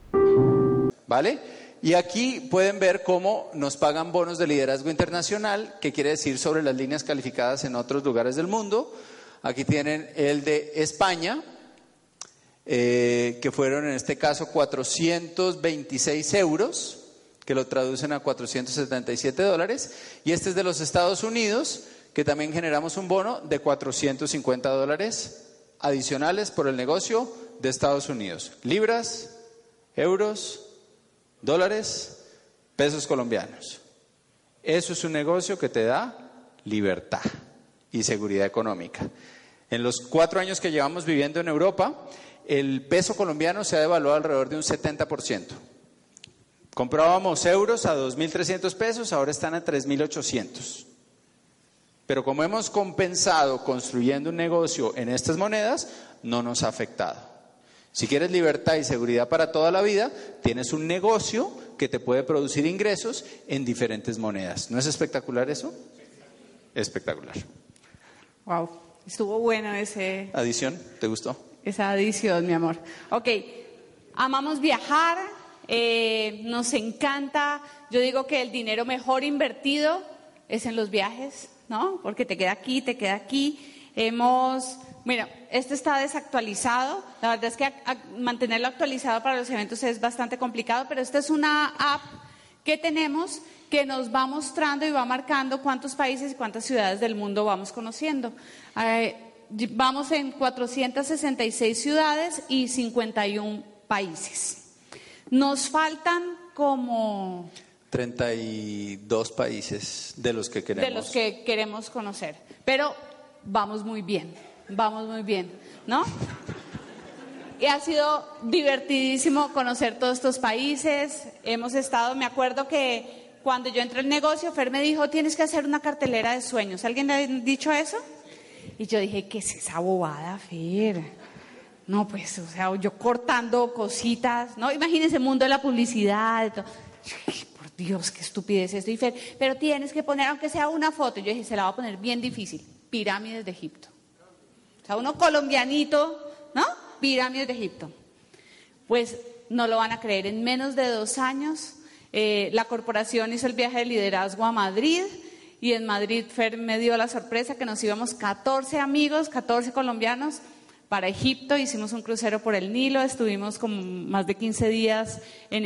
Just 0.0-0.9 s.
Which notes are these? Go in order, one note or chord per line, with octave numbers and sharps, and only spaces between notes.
E2 G4
C3 D#3 F#3
E2